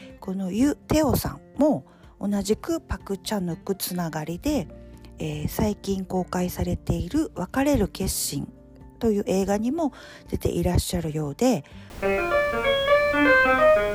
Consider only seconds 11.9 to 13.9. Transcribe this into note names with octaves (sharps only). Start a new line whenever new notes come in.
G3
F4
D5
A#3
C#5
D5
D4
C5
C4
D#5
G#3